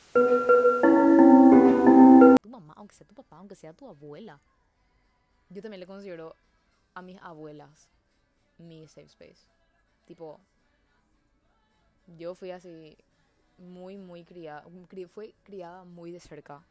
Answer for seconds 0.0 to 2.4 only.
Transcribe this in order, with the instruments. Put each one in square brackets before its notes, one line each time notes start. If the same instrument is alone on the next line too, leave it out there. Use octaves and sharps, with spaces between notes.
[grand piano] B3 [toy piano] B4
[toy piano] B4
[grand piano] C#4 [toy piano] E4
[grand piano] C4 [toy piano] E4
[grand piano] B3 [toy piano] G4
[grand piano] B3
[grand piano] C4 [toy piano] E4
[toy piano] B4